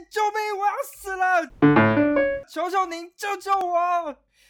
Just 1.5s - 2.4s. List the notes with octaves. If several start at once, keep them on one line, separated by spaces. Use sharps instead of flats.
D3
A2
D4
C#5